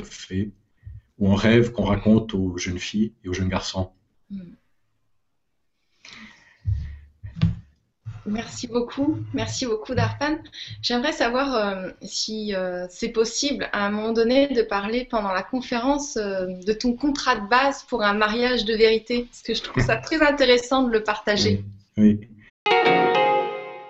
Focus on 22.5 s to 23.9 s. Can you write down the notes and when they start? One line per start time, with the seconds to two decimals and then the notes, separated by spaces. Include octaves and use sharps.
22.66 G#4
22.71 F#4 A#4
22.85 D#2 C#3 F3 F#4 A#4
23.15 G#4 C5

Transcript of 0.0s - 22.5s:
fées, ou un rêve qu'on raconte aux jeunes filles et aux jeunes garçons. Hmm. Merci beaucoup, merci beaucoup Darpan. J'aimerais savoir euh, si c'est possible à un moment donné de parler pendant la conférence de ton contrat de base pour un mariage de vérité, parce que je trouve ça très intéressant de le partager. Oui,